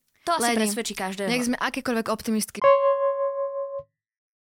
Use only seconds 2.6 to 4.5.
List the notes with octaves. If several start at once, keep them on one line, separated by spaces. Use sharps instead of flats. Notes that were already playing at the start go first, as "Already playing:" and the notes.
C#5 C6